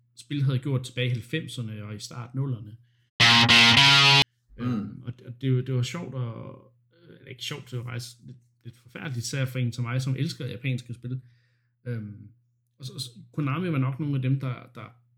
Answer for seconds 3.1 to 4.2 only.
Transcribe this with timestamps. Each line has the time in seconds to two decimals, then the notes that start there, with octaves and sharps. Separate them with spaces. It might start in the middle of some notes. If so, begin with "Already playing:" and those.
3.21 A#2
3.50 A#2
3.77 C#3